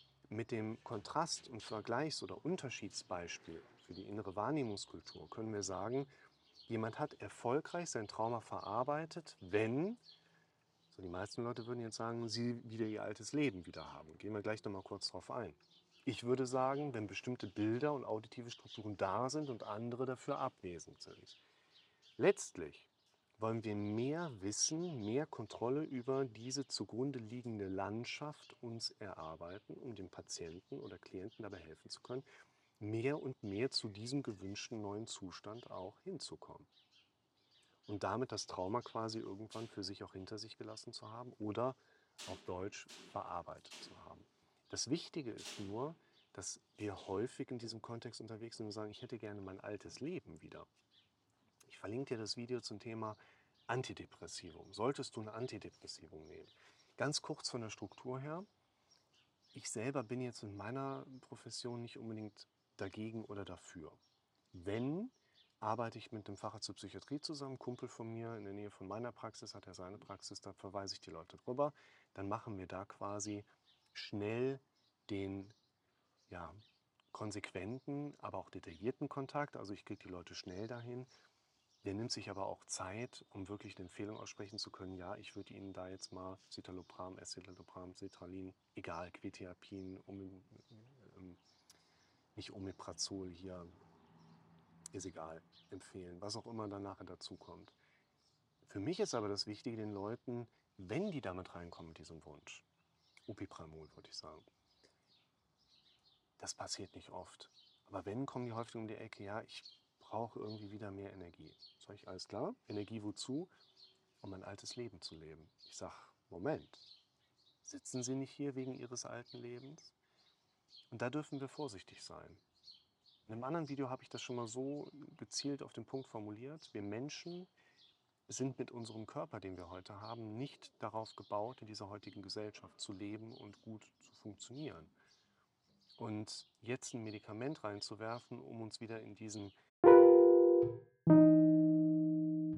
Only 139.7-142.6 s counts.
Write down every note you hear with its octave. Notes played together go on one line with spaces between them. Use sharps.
F4 G4 A#4 B4
E3 D#4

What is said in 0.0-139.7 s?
Mit dem Kontrast- und Vergleichs- oder Unterschiedsbeispiel für die innere Wahrnehmungskultur können wir sagen, jemand hat erfolgreich sein Trauma verarbeitet, wenn, so die meisten Leute würden jetzt sagen, sie wieder ihr altes Leben wieder haben. Gehen wir gleich nochmal kurz drauf ein. Ich würde sagen, wenn bestimmte Bilder und auditive Strukturen da sind und andere dafür abwesend sind. Letztlich wollen wir mehr Wissen, mehr Kontrolle über diese zugrunde liegende Landschaft uns erarbeiten, um dem Patienten oder Klienten dabei helfen zu können, mehr und mehr zu diesem gewünschten neuen Zustand auch hinzukommen. Und damit das Trauma quasi irgendwann für sich auch hinter sich gelassen zu haben oder auf Deutsch verarbeitet zu haben. Das Wichtige ist nur, dass wir häufig in diesem Kontext unterwegs sind und sagen, ich hätte gerne mein altes Leben wieder. Ich verlinke dir das Video zum Thema Antidepressivum. Solltest du ein Antidepressivum nehmen? Ganz kurz von der Struktur her. Ich selber bin jetzt in meiner Profession nicht unbedingt dagegen oder dafür. Wenn, arbeite ich mit dem Facharzt zur Psychiatrie zusammen, Kumpel von mir in der Nähe von meiner Praxis, hat er seine Praxis, da verweise ich die Leute drüber. Dann machen wir da quasi schnell den ja, konsequenten, aber auch detaillierten Kontakt. Also ich kriege die Leute schnell dahin. Der nimmt sich aber auch Zeit, um wirklich eine Empfehlung aussprechen zu können. Ja, ich würde Ihnen da jetzt mal Citalopram, Escitalopram, Cetralin, egal, Quetiapin, um, ähm, nicht Omeprazol hier, ist egal, empfehlen, was auch immer dann nachher dazu kommt. Für mich ist aber das Wichtige, den Leuten, wenn die damit reinkommen mit diesem Wunsch, Upipramol würde ich sagen, das passiert nicht oft. Aber wenn, kommen die häufig um die Ecke, ja, ich brauche irgendwie wieder mehr Energie. Sag ich, alles klar, Energie wozu? Um ein altes Leben zu leben. Ich sage, Moment, sitzen Sie nicht hier wegen Ihres alten Lebens? Und da dürfen wir vorsichtig sein. In einem anderen Video habe ich das schon mal so gezielt auf den Punkt formuliert. Wir Menschen sind mit unserem Körper, den wir heute haben, nicht darauf gebaut, in dieser heutigen Gesellschaft zu leben und gut zu funktionieren. Und jetzt ein Medikament reinzuwerfen, um uns wieder in diesen